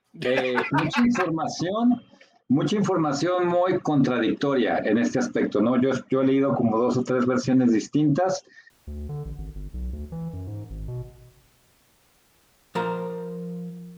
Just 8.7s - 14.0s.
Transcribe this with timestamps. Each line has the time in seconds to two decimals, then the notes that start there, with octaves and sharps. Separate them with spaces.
8.87 D2
9.09 D3
9.25 A1
9.38 G#1
9.55 G1
9.74 B1
9.93 D2
10.12 E3
10.33 F#2
10.47 G#2
10.70 G#1
10.88 B2
12.75 F3 A#4 C5 A#5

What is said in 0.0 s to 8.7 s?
Eh, mucha información, mucha información muy contradictoria en este aspecto, ¿no? Yo, yo he leído como dos o tres versiones distintas.